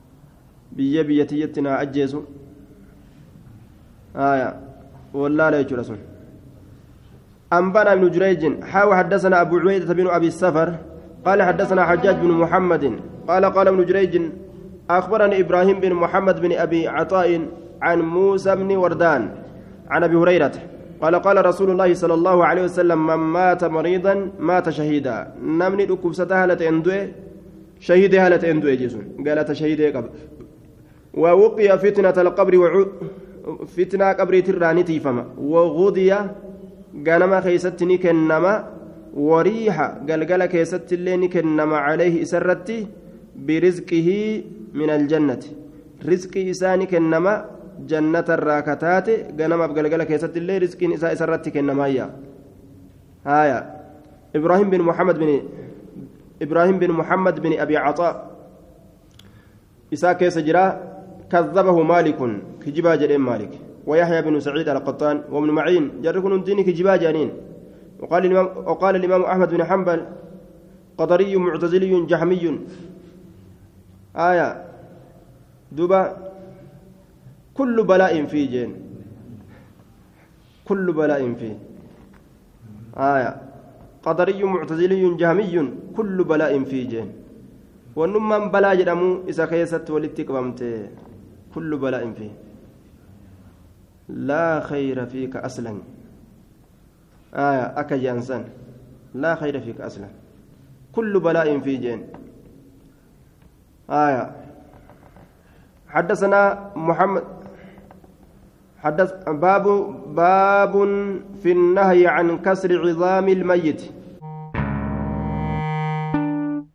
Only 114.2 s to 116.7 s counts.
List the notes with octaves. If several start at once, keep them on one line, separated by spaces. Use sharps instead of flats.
D#3
C#2 A2 D3
D#3
D4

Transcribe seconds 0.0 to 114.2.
بيا بيتي أجيز آية ولا عليه رسول. أنبأنا بن جريج حاو حدثنا أبو عبيدة بن أبي السفر قال حدثنا حجاج بن محمد قال قال ابن جريج أخبرني إبراهيم بن محمد بن أبي عطاء عن موسى بن وردان عن أبي هريرة قال قال رسول الله صلى الله عليه وسلم من مات مريضا مات شهيدا. namni dhukkubsataa haala inni du'e شهيد haala inni du'e jechuun galata شهيد qaba. ووقي فتنة القبر وعو فتنة قبر تراني تيفما. وغضي ganama keeysatti ni kennama wariiha galgala keessatti illee ni kennama min aljannati rizqii isaa ni kennama jannata irraa kataate ganamaaf galgala keessatti illee rizqiin isaa isarratti kennamaayya haya ibraahim bin muhammad bin ibraahim bin muhammad bin abi caxaa isaa keessa jira كذبه مالك كجبا جدين مالك ويحيى بن سعيد القطان وابن معين جركن الدين كجبا جانين وقال الإمام, وقال الإمام أحمد بن حنبل قدري معتزلي جحمي آية. دبا كل بلاء في جين. كل بلاء فيه. آية. قدري معتزلي جهمي كل بلاء في جين. ونمان بلا جدمو إذا كيست ولدتك كل بلاء فيه. لا خير فيك أصلا. آية. أكجي أنسان لا خير فيك أصلا. كل بلاء في جين. آية. حدثنا محمد حدث باب باب في النهي عن كسر عظام الميت.